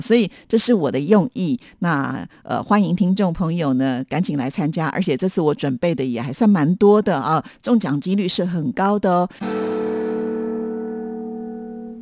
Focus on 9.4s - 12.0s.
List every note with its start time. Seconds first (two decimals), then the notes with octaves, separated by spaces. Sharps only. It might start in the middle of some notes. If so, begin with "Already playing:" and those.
9.41 G3 A#3 B3 D#4 A4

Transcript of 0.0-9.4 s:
所以这是我的用意。那呃，欢迎听众朋友呢赶紧来参加，而且这次我准备的也还算蛮多的啊，中奖几率是很高的哦。